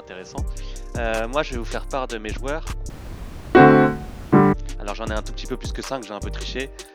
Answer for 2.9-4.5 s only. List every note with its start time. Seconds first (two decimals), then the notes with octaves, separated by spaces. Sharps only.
3.55 D3 A3 C4 F#4
4.32 D3 G3